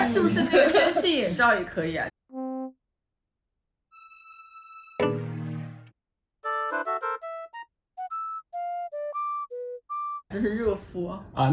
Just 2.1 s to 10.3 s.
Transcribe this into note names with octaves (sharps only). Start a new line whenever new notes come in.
C4
E6
E2 A#2 D#3 D4
A4 D5
D4 E4 B4 C5
F#4 A4 E5
A4 A#4 C5
E5
A#5
F#5
E6
F5
D5
D6
B4
D6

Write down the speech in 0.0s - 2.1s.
那是不是那个蒸汽眼罩也可以啊？